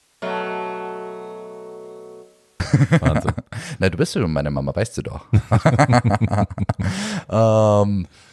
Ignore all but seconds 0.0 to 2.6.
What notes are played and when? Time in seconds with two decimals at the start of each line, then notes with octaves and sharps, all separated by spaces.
0.22 B2 F#3 A3